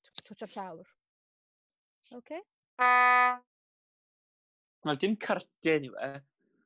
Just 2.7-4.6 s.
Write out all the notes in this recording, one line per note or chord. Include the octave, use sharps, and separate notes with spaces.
B3